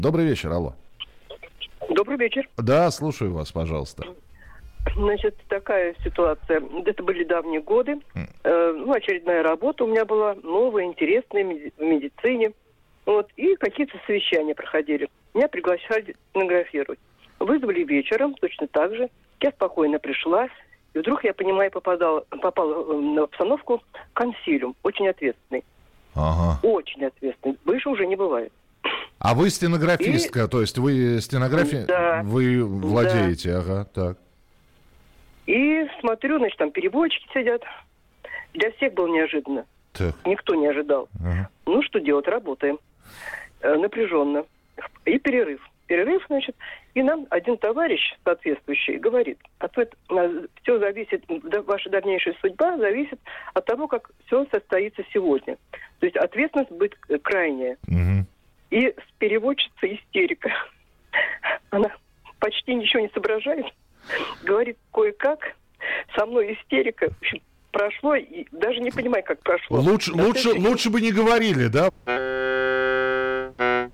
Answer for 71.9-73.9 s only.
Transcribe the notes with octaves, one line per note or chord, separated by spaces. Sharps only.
B2
C3
B2